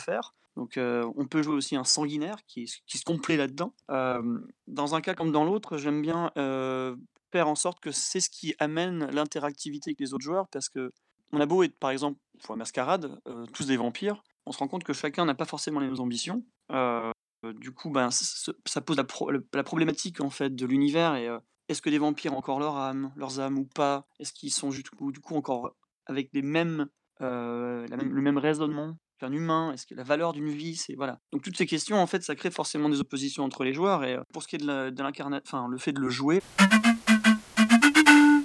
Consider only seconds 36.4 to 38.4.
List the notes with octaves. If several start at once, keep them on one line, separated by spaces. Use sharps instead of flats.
G3
A3
A#3
A3
A3
A3
A#3
D4
D#4
D4